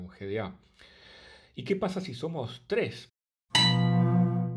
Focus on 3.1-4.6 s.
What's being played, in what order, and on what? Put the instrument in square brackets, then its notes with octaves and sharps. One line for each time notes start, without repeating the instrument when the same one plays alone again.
[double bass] B2 F3 [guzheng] B5